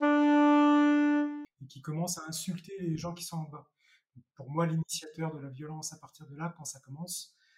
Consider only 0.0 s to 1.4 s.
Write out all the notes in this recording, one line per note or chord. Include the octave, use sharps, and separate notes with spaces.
D4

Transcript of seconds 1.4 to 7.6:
et qui commence à insulter les gens qui sont en bas. Pour moi, l'initiateur de la violence à partir de là, quand ça commence,